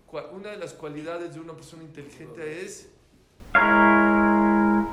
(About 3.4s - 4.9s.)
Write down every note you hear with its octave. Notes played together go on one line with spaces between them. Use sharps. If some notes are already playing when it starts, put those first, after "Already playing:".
G#3 E4 A#4 C#5 F5